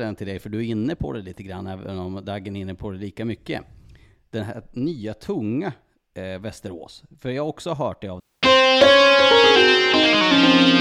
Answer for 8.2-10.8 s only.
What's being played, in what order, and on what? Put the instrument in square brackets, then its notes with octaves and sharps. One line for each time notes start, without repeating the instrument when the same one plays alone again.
[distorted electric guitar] C4 [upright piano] C5
[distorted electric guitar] C#4 [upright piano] C#5
[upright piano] C5
A#4
G#4
[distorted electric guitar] C4 [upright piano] F#4
[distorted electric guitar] C4 [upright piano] D#4
[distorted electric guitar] A#3
G#3
F#3
[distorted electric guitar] F3 [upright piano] C#4
[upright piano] C4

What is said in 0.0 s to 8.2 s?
den till dig, för du är inne på det lite grann, även om Dagen är inne på det lika mycket. Den här nya tunga eh, Västerås. För jag har också hört det av